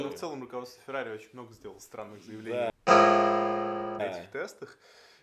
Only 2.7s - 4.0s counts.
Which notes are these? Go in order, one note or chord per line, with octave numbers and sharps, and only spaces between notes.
A2 F3 G#3 A#3 E4 F4